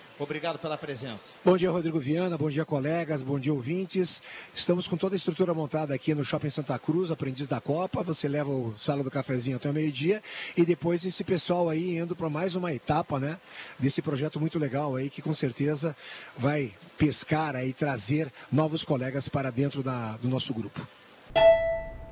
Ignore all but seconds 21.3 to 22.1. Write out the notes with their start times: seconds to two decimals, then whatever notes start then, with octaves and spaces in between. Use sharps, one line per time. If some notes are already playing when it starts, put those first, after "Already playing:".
21.36 E5 A5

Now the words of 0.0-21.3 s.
obrigado pela presença. Bom dia, Rodrigo Viana, bom dia, colegas, bom dia, ouvintes. Estamos com toda a estrutura montada aqui no Shopping Santa Cruz, Aprendiz da Copa. Você leva o sala do cafezinho até o meio-dia e depois esse pessoal aí indo para mais uma etapa, né, desse projeto muito legal aí que com certeza vai pescar e trazer novos colegas para dentro da, do nosso grupo.